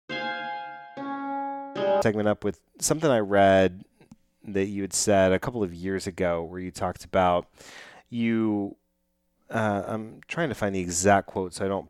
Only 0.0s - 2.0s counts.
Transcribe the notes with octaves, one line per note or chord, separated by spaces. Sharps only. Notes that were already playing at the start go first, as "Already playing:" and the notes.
C5 F5 G#5
C#4
G3 G#3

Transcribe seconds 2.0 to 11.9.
segment up with something I read that you had said a couple of years ago, where you talked about you. Uh, I'm trying to find the exact quote so I don't